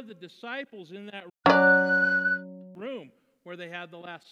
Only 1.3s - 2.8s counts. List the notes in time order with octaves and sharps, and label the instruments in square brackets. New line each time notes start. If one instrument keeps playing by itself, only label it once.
[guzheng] F#3 [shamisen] C#4 D5 [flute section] F#6